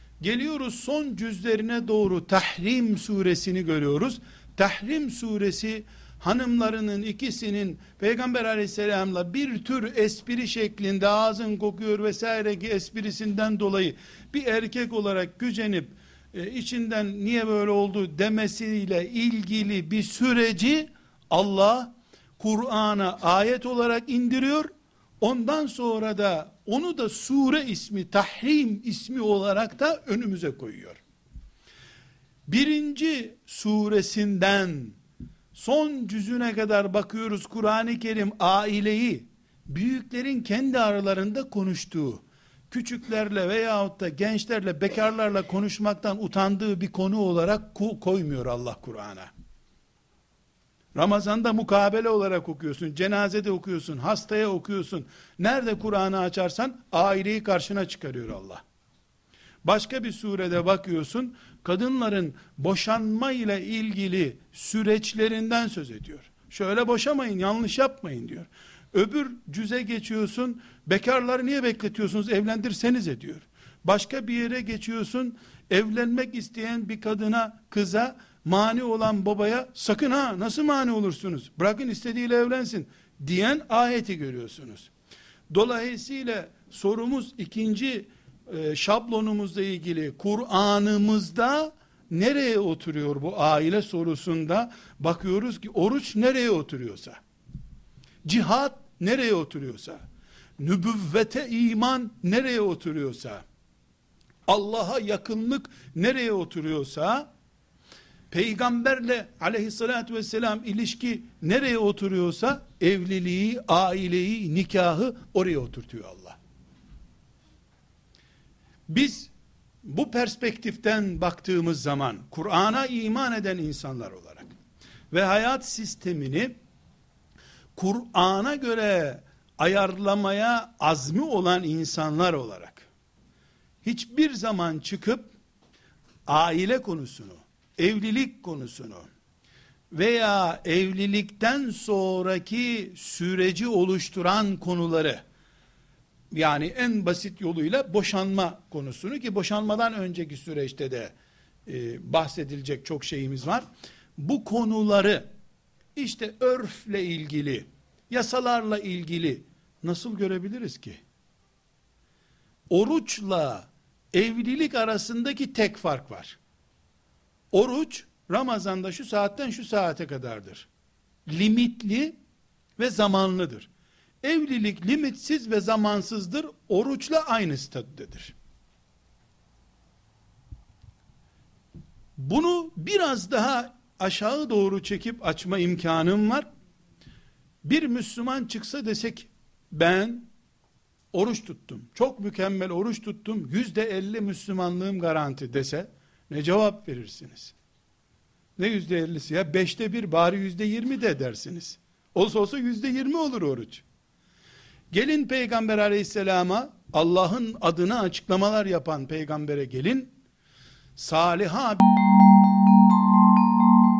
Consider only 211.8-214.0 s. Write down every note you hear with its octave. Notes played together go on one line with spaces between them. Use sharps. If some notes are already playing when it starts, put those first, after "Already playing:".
Already playing: G3 A#3 G5 A#5
G3
G3
G3
A#3
G3 A5 C6
G3
A#3
G3
G3